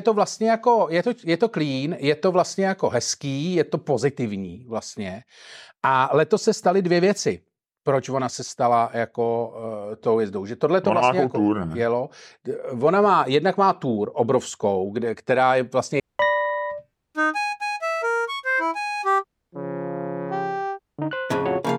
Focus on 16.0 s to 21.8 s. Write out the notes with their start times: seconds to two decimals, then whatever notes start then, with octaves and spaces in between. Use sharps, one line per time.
16.19 D5 B5 A#6
17.17 D#4
17.35 G#5
17.61 G#5
17.82 E5
18.03 A#4
18.28 C#6
18.45 C5
18.59 E4
18.75 G#5
19.05 G4
19.55 C#3 F3
20.31 G4
20.99 D3 D#4
21.11 C5 F#6
21.30 F2 A2 C#3
21.46 F4 F#4 C#5
21.64 C#3 F3 A#3 F5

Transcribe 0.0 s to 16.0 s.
to vlastně jako, je to, je to clean, je to vlastně jako hezký, je to pozitivní vlastně. A letos se staly dvě věci proč ona se stala jako uh, tou jezdou. Že tohle to vlastně jako tour, jelo. Ona má, jednak má tour obrovskou, kde, která je vlastně